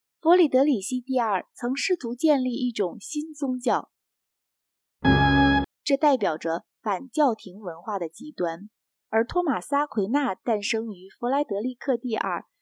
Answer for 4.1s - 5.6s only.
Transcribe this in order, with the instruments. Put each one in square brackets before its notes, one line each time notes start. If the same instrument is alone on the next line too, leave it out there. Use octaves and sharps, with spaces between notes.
[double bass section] C#2 [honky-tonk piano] F#2 [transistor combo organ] G#5